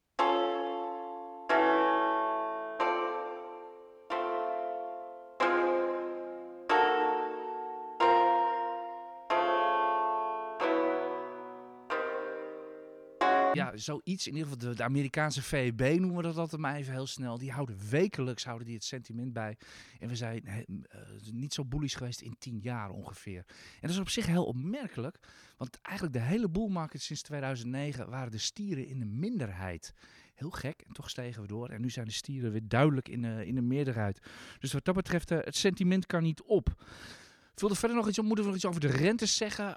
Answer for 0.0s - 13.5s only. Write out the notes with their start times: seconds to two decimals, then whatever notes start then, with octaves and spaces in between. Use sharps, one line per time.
0.19 C#4 F4 A4
1.49 E3 A3 C#4 F#4
2.80 C4 F4 A4 D5
4.10 A3 C4 F4
5.40 F3 G#3 C4
6.69 A#3 D#4 F#4 A4
8.00 C4 F4 A#4
9.30 C#3 F3 A3
10.60 B2 F#3 B3 E4
11.90 D#3 G3 C4
13.21 G#3 C#4 F#4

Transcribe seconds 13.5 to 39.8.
Ja, ja, zoiets. In ieder geval de, de, Amerikaanse VEB noemen we dat altijd maar even heel snel. Die houden wekelijks houden die het sentiment bij. En we zijn niet zo bullish geweest in tien jaar ongeveer. En dat is op zich heel opmerkelijk. Want eigenlijk de hele boelmarkt sinds 2009 waren de stieren in de minderheid. Heel gek. En toch stegen we door. En nu zijn de stieren weer duidelijk in de, in de meerderheid. Dus wat dat betreft, het sentiment kan niet op. Wilde verder nog iets, moeten we nog iets over de rentes zeggen?